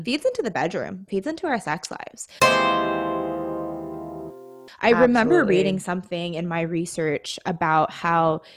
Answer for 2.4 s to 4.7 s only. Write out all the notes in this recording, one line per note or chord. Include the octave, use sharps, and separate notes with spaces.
D#2 C3 E3 G#3 F4 C5 C6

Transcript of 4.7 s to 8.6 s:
I Absolutely. remember reading something in my research about how,